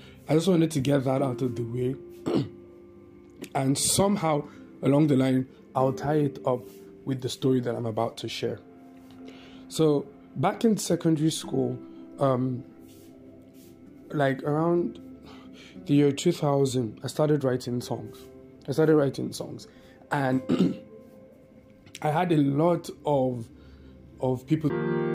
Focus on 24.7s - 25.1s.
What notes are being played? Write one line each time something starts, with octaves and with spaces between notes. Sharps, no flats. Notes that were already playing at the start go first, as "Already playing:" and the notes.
Already playing: D#3 F3 A#3 G4